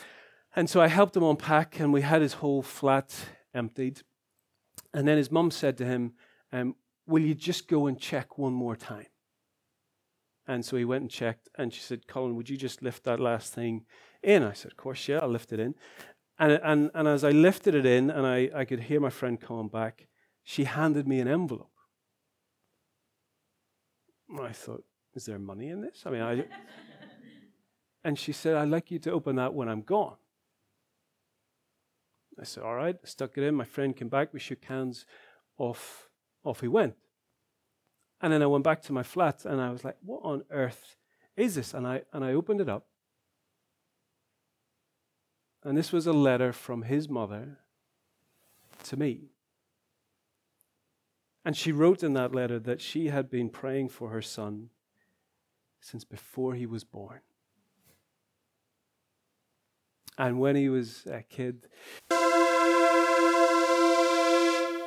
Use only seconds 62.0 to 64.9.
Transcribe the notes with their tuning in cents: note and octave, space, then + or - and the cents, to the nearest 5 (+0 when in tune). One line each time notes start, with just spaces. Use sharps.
E4 +40 C5 +0 F5 -45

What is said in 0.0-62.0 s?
And so I helped him unpack, and we had his whole flat emptied. And then his mum said to him, um, Will you just go and check one more time? And so he went and checked, and she said, Colin, would you just lift that last thing in? I said, Of course, yeah, I'll lift it in. And, and, and as I lifted it in, and I, I could hear my friend coming back, she handed me an envelope. I thought, is there money in this? I mean, I. and she said, I'd like you to open that when I'm gone. I said, All right. I stuck it in. My friend came back. We shook hands. Off, off he went. And then I went back to my flat and I was like, What on earth is this? And I, and I opened it up. And this was a letter from his mother to me. And she wrote in that letter that she had been praying for her son since before he was born. And when he was a kid,